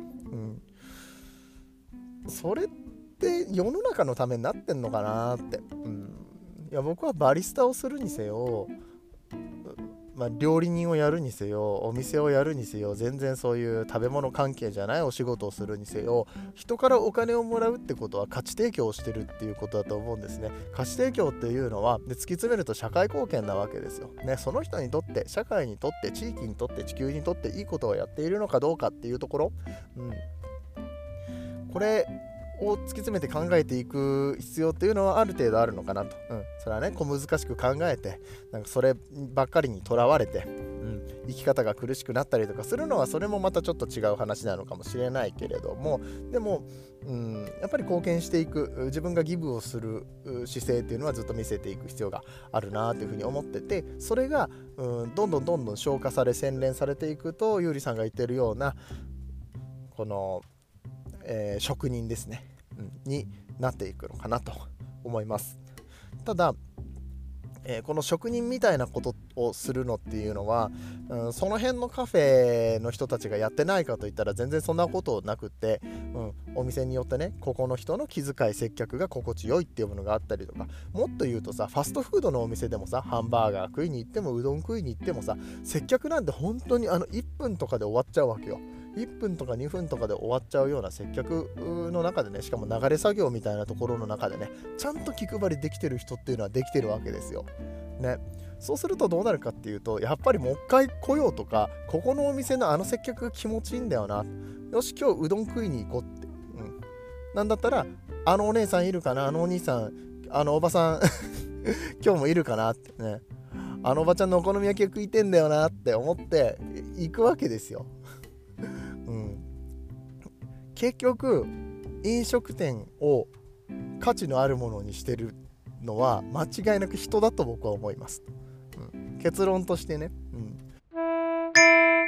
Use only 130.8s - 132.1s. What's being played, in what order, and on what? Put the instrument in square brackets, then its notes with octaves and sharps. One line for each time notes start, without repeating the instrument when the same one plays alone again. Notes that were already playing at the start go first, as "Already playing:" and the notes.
[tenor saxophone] E4
[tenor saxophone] E4 [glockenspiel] A6 C7 D7